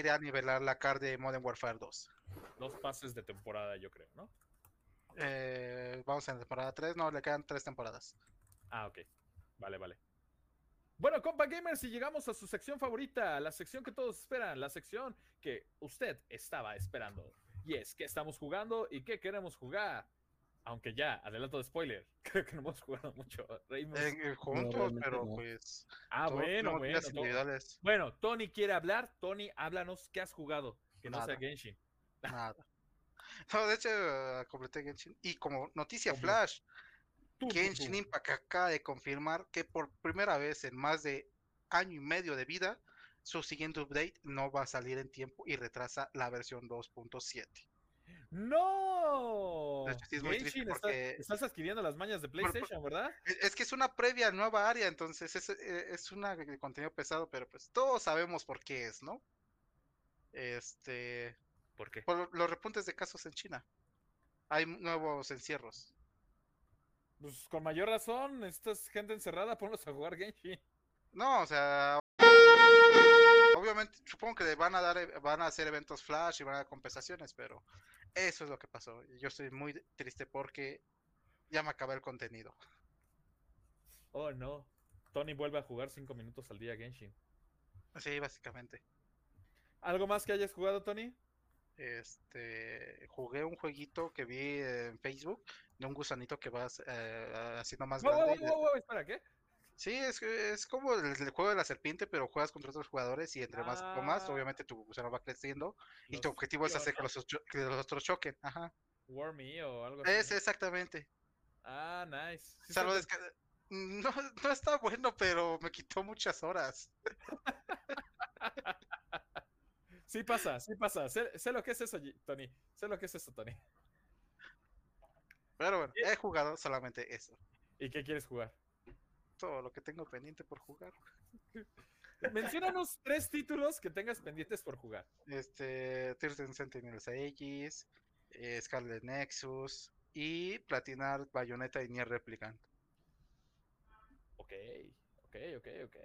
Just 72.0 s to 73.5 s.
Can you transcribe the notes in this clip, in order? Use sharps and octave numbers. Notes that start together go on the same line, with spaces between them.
A#4
A#4
A#4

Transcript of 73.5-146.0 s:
obviamente, supongo que van a dar, van a hacer eventos flash y van a dar compensaciones, pero eso es lo que pasó. Yo estoy muy triste porque ya me acabé el contenido. Oh, no. Tony vuelve a jugar cinco minutos al día Genshin. Sí, básicamente. ¿Algo más que hayas jugado, Tony? Este jugué un jueguito que vi en Facebook de un gusanito que va eh, haciendo más grande. ¿Espera qué? Sí, es, es como el, juego de la serpiente, pero juegas contra otros jugadores y entre más comas, ah. obviamente tu gusano va creciendo y tu objetivo es hacer que los, otros choquen. Ajá. War Me o algo así. Es exactamente. Ah, nice. no, no está bueno, pero me quitó muchas horas. Sí pasa, sí pasa. Sé, lo que es eso, Tony. Sé lo que es eso, Tony. Pero bueno, he jugado solamente eso. ¿Y qué quieres jugar? Todo lo que tengo pendiente por jugar. Menciónanos tres títulos que tengas pendientes por jugar. Este, Tirten Sentinels Aegis, eh, Scarlet Nexus y platinar Bayonetta y Nier Replicant. Ok, ok, ok, ok.